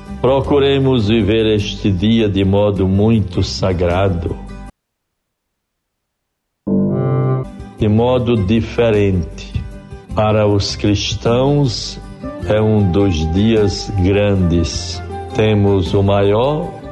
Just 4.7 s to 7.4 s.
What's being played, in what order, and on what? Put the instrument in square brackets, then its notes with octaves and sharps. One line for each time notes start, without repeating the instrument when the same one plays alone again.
[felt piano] G1
[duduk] C3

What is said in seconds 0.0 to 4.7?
Procuremos viver este dia de modo muito sagrado,